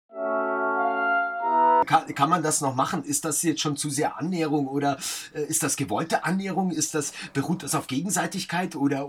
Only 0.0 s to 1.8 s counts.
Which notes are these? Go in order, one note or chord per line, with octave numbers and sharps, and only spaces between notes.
A3 C#4 F#4 E5
F5
B3 E4 G4 A#5